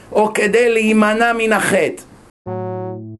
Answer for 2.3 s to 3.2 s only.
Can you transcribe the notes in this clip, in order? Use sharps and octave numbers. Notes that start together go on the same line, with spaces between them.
A2 F#3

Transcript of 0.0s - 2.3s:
או כדי להימנע מן החטא.